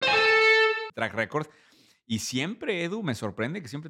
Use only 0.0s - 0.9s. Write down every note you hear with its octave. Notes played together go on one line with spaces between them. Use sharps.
C5
G#5
A4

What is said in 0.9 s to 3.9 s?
track record. Y siempre, Edu, me sorprende que siempre